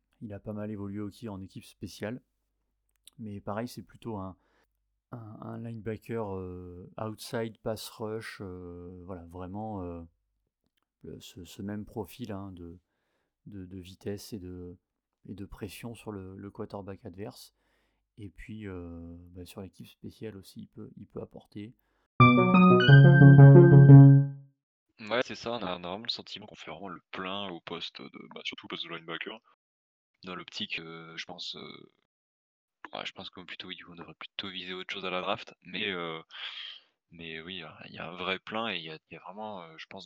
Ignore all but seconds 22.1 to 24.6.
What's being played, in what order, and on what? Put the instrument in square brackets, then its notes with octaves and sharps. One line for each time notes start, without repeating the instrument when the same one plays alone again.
[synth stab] B2 D6
F#3
F#3 D#6
B2
F#6
C#3 G6
F3
C#3
C#3
F3
C#3
C#3